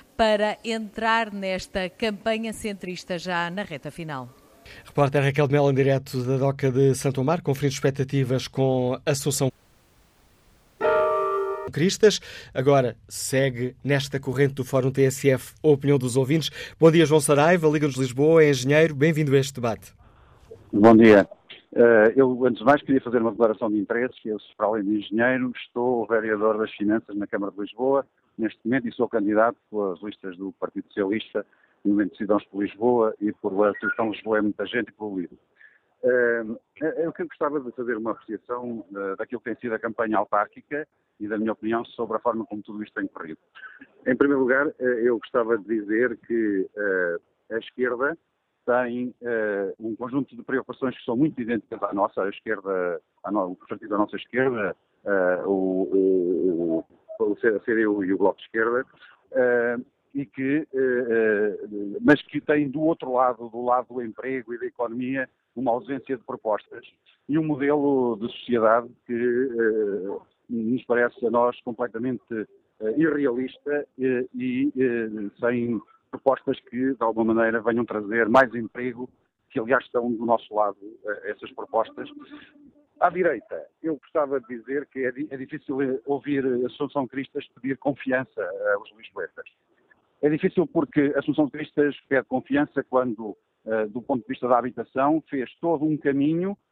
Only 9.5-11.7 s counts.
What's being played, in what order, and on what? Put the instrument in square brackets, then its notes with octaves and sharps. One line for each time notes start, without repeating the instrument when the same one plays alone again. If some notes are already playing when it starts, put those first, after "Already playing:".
[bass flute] G4 [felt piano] A4 A#4 D#5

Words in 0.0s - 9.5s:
para entrar nesta campanha centrista já na reta final. Repórter Raquel de Melo, em direto da DOCA de Santo Amar, conferindo expectativas com Assunção